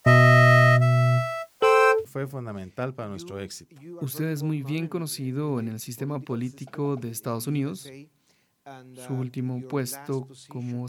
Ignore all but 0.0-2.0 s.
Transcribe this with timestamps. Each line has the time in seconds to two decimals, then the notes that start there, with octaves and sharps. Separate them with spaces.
0.06 B2 D#5 E5
0.81 E5
1.62 A4 C5 G5 E6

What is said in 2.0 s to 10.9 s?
fue fundamental para nuestro éxito. Usted es muy bien conocido en el sistema político de Estados Unidos. Su último puesto como